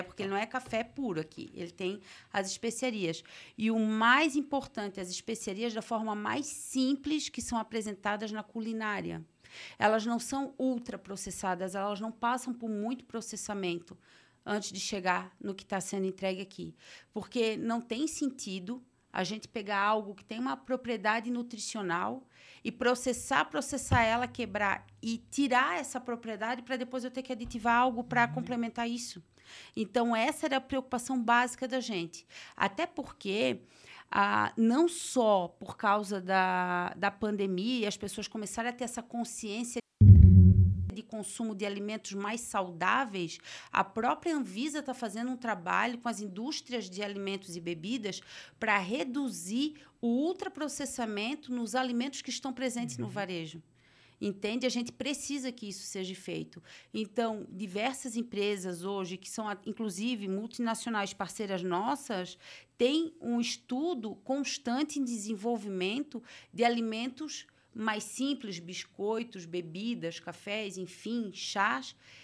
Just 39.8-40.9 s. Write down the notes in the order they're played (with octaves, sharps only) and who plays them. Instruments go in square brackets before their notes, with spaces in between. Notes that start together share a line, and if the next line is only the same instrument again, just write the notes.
[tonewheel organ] G#2
F#2
E2
F#2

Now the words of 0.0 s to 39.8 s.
Porque ele não é café puro aqui, ele tem as especiarias. E o mais importante, as especiarias da forma mais simples que são apresentadas na culinária. Elas não são ultraprocessadas, elas não passam por muito processamento antes de chegar no que está sendo entregue aqui. Porque não tem sentido a gente pegar algo que tem uma propriedade nutricional e processar, processar ela, quebrar e tirar essa propriedade para depois eu ter que aditivar algo para uhum. complementar isso. Então, essa era a preocupação básica da gente. Até porque ah, não só por causa da, da pandemia, as pessoas começaram a ter essa consciência